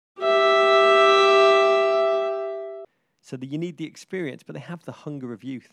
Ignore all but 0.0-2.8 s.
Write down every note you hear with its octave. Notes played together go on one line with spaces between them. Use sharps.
G4 E5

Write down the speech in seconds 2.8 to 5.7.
So that you need the experience, but they have the hunger of youth.